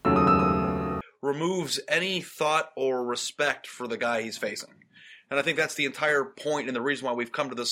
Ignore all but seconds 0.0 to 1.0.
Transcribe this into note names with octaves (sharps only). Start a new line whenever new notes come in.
D#2 C#3 F#3 A3 E6
D#6
E6
D#6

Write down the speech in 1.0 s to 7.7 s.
removes any thought or respect for the guy he's facing. And I think that's the entire point and the reason why we've come to this